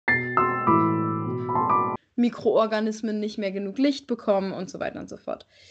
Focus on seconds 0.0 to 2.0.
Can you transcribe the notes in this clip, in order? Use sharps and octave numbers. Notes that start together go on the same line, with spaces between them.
B2 A6 C7
C6 E6
A2 E3 B5 D6
B2
B5
A5 C6
B5 D6